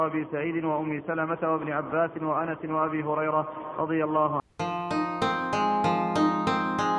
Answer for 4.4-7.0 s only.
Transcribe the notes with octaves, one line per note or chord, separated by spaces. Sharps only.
F3
D#4
C4
G#3
F3
D#4
C4
G#3